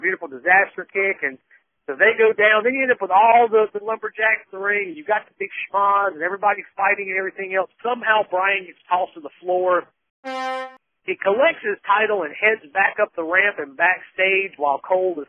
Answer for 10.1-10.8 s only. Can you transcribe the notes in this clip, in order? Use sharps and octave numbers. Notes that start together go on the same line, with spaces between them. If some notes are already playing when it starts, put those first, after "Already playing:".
C4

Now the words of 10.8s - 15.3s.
He collects his title and heads back up the ramp and backstage while Cole is